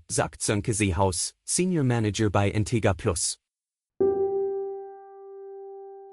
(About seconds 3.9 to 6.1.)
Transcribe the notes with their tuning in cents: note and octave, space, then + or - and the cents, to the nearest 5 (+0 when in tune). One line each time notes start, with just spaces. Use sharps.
G4 +0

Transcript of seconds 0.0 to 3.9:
sagt Sönke Seehaus, Senior Manager bei Entega Plus.